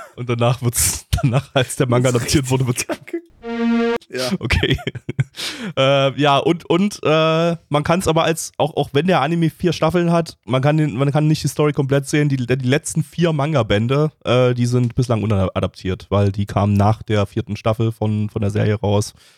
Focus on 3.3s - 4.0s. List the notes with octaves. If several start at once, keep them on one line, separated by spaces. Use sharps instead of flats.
A#3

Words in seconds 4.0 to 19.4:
Ja. Okay. äh, ja, und, und äh, man kann es aber als, auch, auch wenn der Anime vier Staffeln hat, man kann, den, man kann nicht die Story komplett sehen. Die, die letzten vier Manga-Bände, äh, die sind bislang unadaptiert, weil die kamen nach der vierten Staffel von, von der Serie raus.